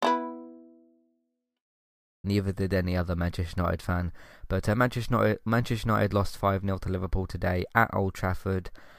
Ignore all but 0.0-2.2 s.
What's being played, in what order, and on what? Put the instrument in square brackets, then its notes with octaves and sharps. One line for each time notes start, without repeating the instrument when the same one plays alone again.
[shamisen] B3 E4 B4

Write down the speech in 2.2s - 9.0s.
Neither did any other Manchester United fan. But uh, Manchester, United, Manchester United lost 5 0 to Liverpool today at Old Trafford.